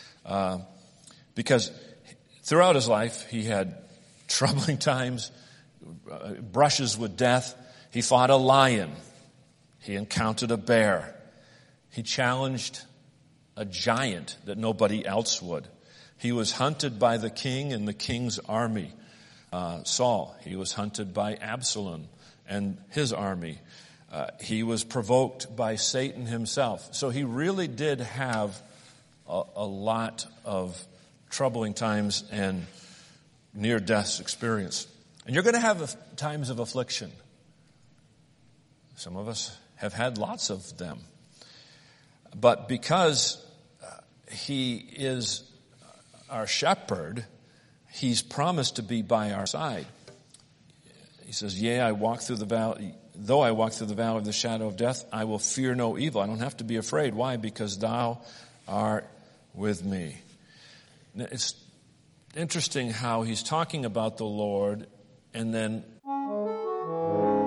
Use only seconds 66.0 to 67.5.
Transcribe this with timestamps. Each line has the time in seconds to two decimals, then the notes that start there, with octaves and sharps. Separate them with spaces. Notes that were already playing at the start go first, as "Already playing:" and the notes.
66.06 C#4
66.25 G#3
66.44 A4
66.64 F#4
66.83 E3
67.02 G#2
67.21 C#4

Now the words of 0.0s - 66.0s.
uh, because throughout his life he had troubling times, brushes with death. He fought a lion. He encountered a bear. He challenged a giant that nobody else would. He was hunted by the king and the king's army. Uh, Saul, he was hunted by Absalom and his army. Uh, he was provoked by Satan himself. So he really did have a, a lot of troubling times and near death experience. And you're going to have times of affliction. Some of us have had lots of them. But because uh, he is our shepherd, he's promised to be by our side. He says, yea, I walk through the valley, though I walk through the valley of the shadow of death, I will fear no evil. I don't have to be afraid. Why? Because thou art with me. It's interesting how he's talking about the Lord and then